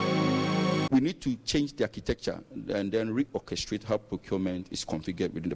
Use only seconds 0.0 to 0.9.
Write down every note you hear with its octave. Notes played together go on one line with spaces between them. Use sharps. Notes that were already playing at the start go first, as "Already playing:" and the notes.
Already playing: G#2 D#3 F#3 C4 C#6